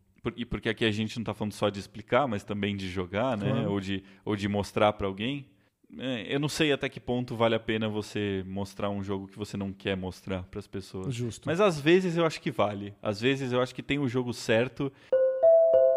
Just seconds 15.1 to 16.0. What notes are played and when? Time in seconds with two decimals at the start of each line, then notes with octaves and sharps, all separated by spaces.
15.13 C5
15.43 E5
15.74 C5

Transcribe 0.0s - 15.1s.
por- e porque aqui a gente não está falando só de explicar, mas também de jogar, né? Claro. Ou, de, ou de mostrar para alguém. é, eu não sei até que ponto vale a pena você mostrar um jogo que você não quer mostrar para as pessoas. Justo. Mas às vezes eu acho que vale. Às vezes eu acho que tem o jogo certo